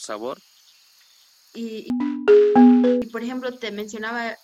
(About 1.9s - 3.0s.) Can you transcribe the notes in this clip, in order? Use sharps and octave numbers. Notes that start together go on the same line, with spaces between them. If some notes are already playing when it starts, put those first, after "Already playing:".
Already playing: B3
D4
G#4
B3
B4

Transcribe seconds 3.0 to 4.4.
y, por ejemplo, te mencionaba